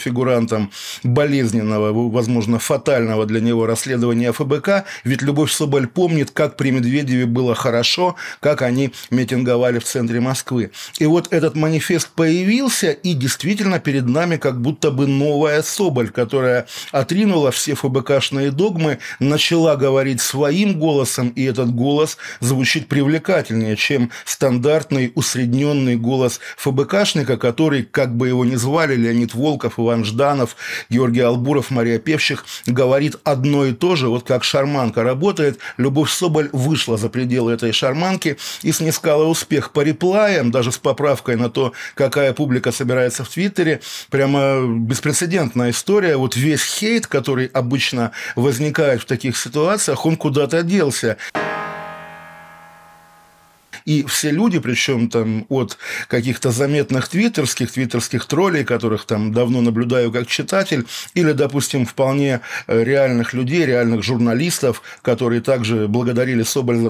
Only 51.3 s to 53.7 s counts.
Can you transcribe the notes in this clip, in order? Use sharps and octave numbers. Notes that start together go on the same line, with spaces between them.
E2 D#3 G#3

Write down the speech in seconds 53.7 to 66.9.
И все люди, причем там от каких-то заметных твиттерских, твиттерских троллей, которых там давно наблюдаю как читатель, или, допустим, вполне э, реальных людей, реальных журналистов, которые также благодарили Соболь за